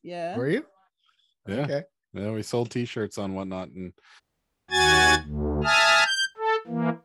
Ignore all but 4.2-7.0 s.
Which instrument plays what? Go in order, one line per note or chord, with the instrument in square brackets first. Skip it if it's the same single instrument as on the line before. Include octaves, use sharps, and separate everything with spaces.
[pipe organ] D#2 F#4 G#5 G#6 A6
D2
E5 G#5 A5 D#6 F6
G6
A4
E3 A#3